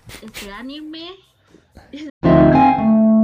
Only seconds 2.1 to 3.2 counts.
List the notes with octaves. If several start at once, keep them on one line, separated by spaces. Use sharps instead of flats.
D2 C3 F3 C4 D#4 E5
C4 F5 G#5
A3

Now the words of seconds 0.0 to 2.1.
este anime. Eso